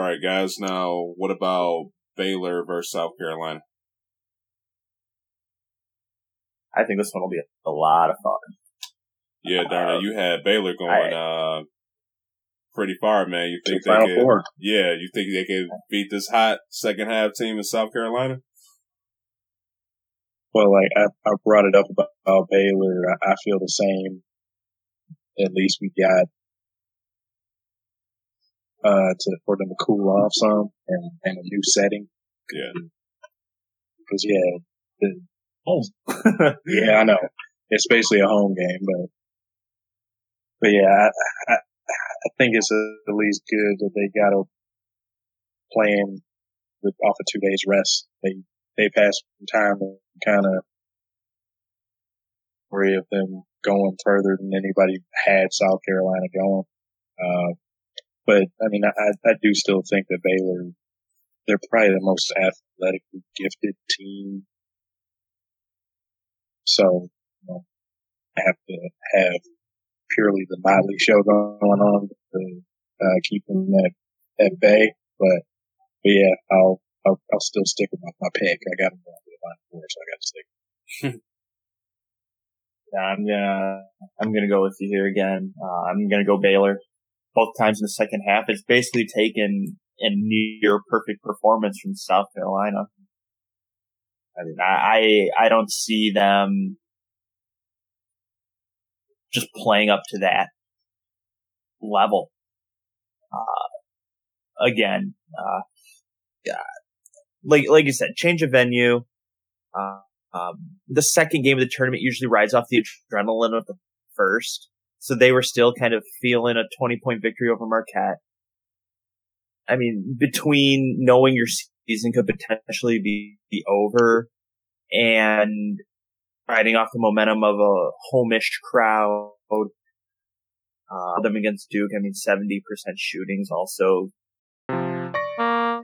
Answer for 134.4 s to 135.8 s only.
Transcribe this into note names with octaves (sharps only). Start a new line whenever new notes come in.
C3 F3
D5 C#6 A#6
A#3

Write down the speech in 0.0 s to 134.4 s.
right, guys. Now, what about Baylor versus South Carolina? I think this one will be a lot of fun. Yeah, Darnell, you had Baylor going I, uh, pretty far, man. You think they can? Four. Yeah, you think they can beat this hot second half team in South Carolina? Well, like I, I brought it up about, about Baylor. I, I feel the same. At least we got uh to for them to cool off some and, and a new setting. Yeah. Because yeah, the, oh yeah, I know it's basically a home game, but but yeah, I, I, I think it's at least good that they got a plan with off of two days rest. They they passed some time and kind of worry of them going further than anybody had South Carolina going. Uh, but I mean, I, I do still think that Baylor, they're probably the most athletically gifted team. So, you know, I have to have purely the Motley show going on to uh, keep them at, at bay. But, but yeah, I'll, I'll, I'll still stick with my, my pick. I got them to the line four, so I got to stick. yeah, I'm gonna, I'm gonna go with you here again. Uh, I'm gonna go Baylor. Both times in the second half, it's basically taken a near perfect performance from South Carolina. I mean, I, I don't see them just playing up to that level. Uh, again, uh, yeah, like, like you said, change of venue. Uh, um, the second game of the tournament usually rides off the adrenaline of the first. So they were still kind of feeling a 20 point victory over Marquette. I mean, between knowing your season could potentially be, be over and riding off the momentum of a homish crowd. Uh, them against Duke, I mean, 70% shooting is also